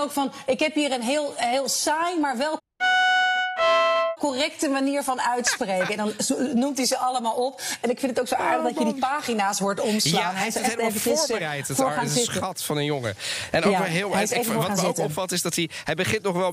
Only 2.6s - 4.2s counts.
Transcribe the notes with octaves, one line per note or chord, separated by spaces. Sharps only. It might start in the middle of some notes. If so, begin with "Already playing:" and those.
F#5
E5 C6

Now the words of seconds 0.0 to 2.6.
ook van: Ik heb hier een heel, heel saai, maar wel